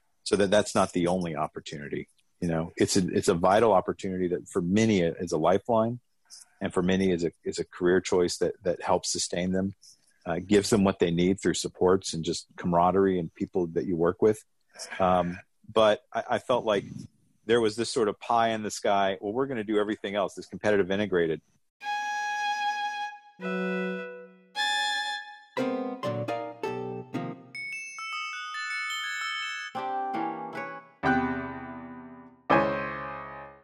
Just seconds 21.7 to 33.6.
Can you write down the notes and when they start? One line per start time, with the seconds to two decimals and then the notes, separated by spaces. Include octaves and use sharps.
21.84 G#5
23.41 F#3 B4 E5
24.56 G#5 A6
25.57 G#3 B3 C4 A#4 C5 B5
26.03 A#2 D3 F3 F#3 D5 C6
26.28 D#4 A#4 D5 F5 G#5
26.63 B1 F2 G4 A4
27.14 C3 D#3 F3 A#3
27.55 C#7
27.73 E7
27.99 E6
28.13 D#6
28.33 F#6
28.54 A6
28.70 C#7
28.90 G7
29.04 G#6
29.21 E6
29.43 E7
29.75 C4 D4 G4
30.13 E3 A#3 C#4 D4
30.53 E4 B4 C#5
31.03 E2 C3 G5 F#6
32.50 C#2 E4 C5 C#5 G#5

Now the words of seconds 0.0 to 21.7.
so that that's not the only opportunity. You know, it's a it's a vital opportunity that for many is a lifeline. and for many is a is a career choice that that helps sustain them, uh, gives them what they need through supports and just camaraderie and people that you work with. Um, but I, I, felt like there was this sort of pie in the sky. Well, we're going to do everything else, this competitive integrated,